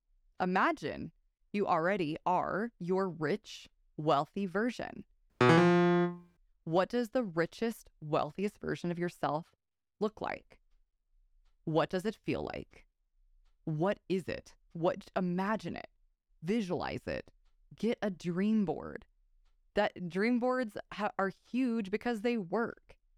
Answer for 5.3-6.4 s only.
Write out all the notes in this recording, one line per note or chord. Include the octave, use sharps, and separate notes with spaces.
B2
E3
F3